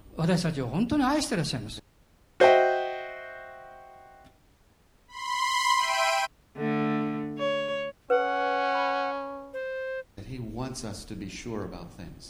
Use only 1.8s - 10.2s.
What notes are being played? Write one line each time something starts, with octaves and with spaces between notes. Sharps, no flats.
F#4 C5 D#5 E5 G5
B5 C6
E5 G5 D7 D#7
D3 A3
C#5
C#4 A4 B4 F#5
B5
C5